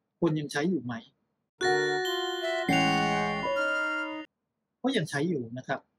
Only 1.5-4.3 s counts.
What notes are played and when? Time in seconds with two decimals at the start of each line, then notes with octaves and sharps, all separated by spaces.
1.61 D3 F#4 A#4 F#5 F#6 A6 A#6
2.05 F4 G7
2.42 E5
2.69 A1 G#3 C#5 F#5 G5 C7 F7
3.43 C#5 B5
3.56 D#4 F6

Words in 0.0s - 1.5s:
คนยังใช้อยู่ไหม